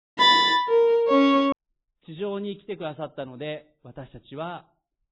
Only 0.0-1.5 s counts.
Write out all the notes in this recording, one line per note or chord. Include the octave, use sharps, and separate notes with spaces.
B5 A6
A#4
C#4 C#5